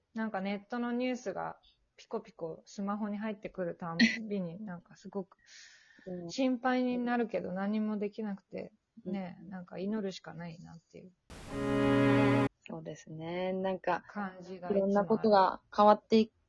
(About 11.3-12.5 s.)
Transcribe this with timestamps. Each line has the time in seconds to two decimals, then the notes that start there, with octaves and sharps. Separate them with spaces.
11.53 B2 G#3 C#4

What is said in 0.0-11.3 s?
なんかネットのニュースがピコピコスマホに入ってくるたんびになんかすごくうん心配になるけど何もできなくて、ね、なんか祈るしかないなっていう